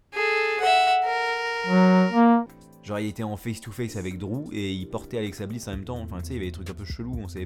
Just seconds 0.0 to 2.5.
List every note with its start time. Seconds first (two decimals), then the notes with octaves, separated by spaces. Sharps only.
0.14 G#4 A4
0.60 E5 F#5
1.05 A#4
1.66 F#3
2.13 A#3